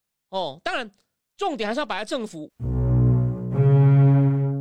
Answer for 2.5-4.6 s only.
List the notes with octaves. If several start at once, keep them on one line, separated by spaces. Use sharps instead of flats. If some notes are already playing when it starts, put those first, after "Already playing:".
B1
C#3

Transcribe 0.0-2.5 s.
哦，当然重点还是要摆在政府。